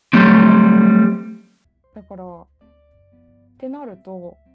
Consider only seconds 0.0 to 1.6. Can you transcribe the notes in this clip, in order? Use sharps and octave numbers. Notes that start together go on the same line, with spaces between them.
F#3 G3 A3 C4